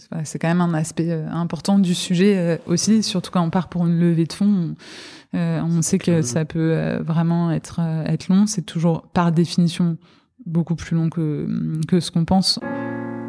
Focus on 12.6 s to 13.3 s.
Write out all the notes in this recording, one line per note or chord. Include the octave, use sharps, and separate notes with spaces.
A#2 F3 C#4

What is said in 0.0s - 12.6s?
c'est quand même un aspect important du sujet aussi surtout quand on part pour une levée de fonds euh, on sait que ça peut euh, vraiment être euh, être long. C'est toujours par définition beaucoup plus long que que ce qu'on pense.